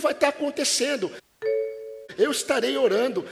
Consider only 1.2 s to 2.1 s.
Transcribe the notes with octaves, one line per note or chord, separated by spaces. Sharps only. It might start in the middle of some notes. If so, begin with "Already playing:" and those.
A4 C#5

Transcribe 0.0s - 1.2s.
vai estar acontecendo.